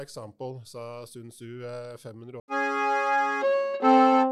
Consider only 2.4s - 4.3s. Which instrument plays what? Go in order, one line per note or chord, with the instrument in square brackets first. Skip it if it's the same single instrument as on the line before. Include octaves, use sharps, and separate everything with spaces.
[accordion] C#4 G#4 G#5
[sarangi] C#5
[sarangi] C4 [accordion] A4